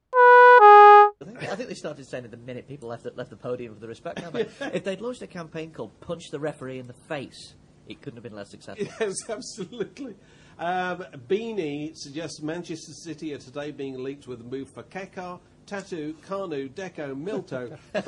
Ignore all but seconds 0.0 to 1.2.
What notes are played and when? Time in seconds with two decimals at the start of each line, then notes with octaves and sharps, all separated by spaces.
0.15 B4
0.59 G#4